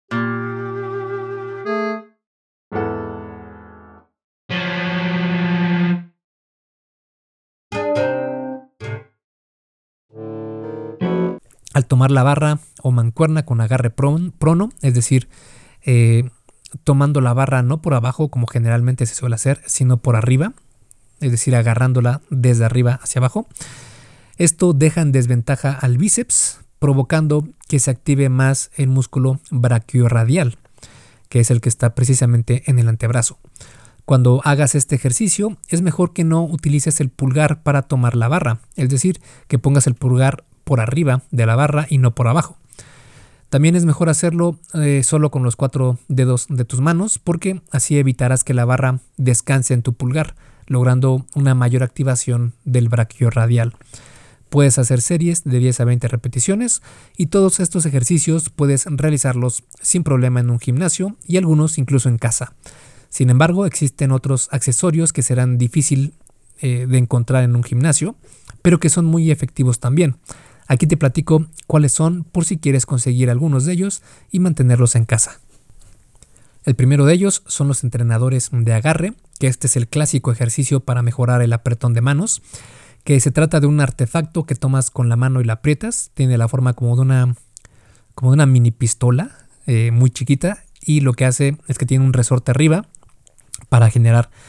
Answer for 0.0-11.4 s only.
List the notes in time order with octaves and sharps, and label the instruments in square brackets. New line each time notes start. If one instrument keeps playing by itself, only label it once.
[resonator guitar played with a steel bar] A#2 [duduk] G4
[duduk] A3 [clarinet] G#4
[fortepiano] G#1 E2 G#3 B3 A4 F#5
[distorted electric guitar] F3 F#3
[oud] D4 G#4
C3 C4 D#4
A2 C3
[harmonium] A2 D3
[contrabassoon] D#3
[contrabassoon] F#1 [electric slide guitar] F3 E4 F#4 [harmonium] B3 A4 F#5